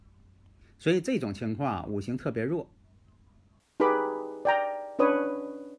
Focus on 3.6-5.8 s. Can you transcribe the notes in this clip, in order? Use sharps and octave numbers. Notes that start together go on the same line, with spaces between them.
D#4 G4 G#4 B4 B5 D6
D5 G5 A#5
C#4 D4 B4 C#5 D#6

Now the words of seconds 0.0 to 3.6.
所以这种情况啊五行特别弱。